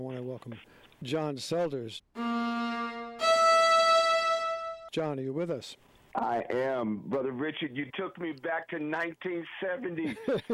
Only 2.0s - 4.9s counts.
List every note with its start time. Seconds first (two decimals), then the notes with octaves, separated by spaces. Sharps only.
2.17 A#3
3.21 E5